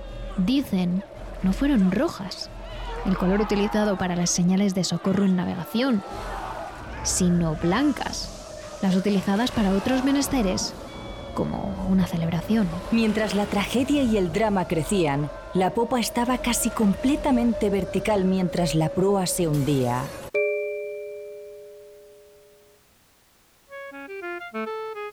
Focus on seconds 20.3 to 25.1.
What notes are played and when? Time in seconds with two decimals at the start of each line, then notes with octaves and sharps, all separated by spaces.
20.34 G#4 D5 D7
23.70 C#5
23.92 C#4
24.08 G4
24.22 F4
24.40 F5
24.53 A3
24.66 A4
24.95 G#4